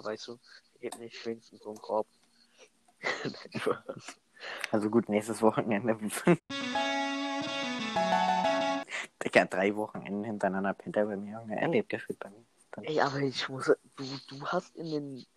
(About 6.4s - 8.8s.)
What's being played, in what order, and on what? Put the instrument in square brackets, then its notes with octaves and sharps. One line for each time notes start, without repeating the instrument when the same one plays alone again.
[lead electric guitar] C#4
B3
[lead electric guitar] C#4 [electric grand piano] E5 G#5
[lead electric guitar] D#4
C#4
B3
A3
[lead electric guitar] F#3 [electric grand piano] E5 G#5
[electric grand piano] F#5 A5
F#5 A5
[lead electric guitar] C#4 [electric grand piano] E5 G#5
[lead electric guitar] C#4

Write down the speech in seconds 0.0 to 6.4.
weißt du, gib nicht wenigstens so einen Korb. Also gut, nächstes Wochenende.